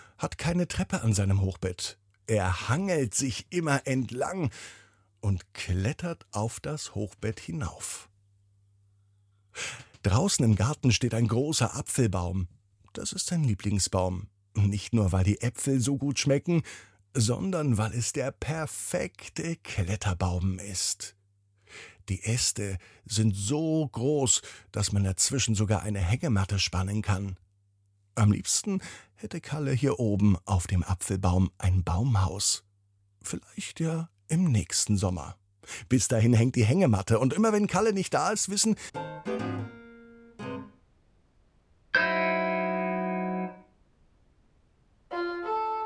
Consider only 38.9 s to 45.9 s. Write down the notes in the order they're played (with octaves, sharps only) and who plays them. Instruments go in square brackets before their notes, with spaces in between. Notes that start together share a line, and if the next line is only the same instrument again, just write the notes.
[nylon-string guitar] D#3 C5 A5
G#3 A3 B3 G4 G#4
G#2 F3 G#3 C4 D4 F#4
A#3
G2 C3 G#3
[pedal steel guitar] F#3 D#4 E4 C5 G6
[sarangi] F4
A4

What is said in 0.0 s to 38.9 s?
hat keine Treppe an seinem Hochbett. Er hangelt sich immer entlang und klettert auf das Hochbett hinauf. Draußen im Garten steht ein großer Apfelbaum. Das ist sein Lieblingsbaum. Nicht nur, weil die Äpfel so gut schmecken, sondern weil es der perfekte Kletterbaum ist. Die Äste sind so groß, dass man dazwischen sogar eine Hängematte spannen kann. Am liebsten hätte Kalle hier oben auf dem Apfelbaum ein Baumhaus. Vielleicht ja im nächsten Sommer. Bis dahin hängt die Hängematte, und immer wenn Kalle nicht da ist, wissen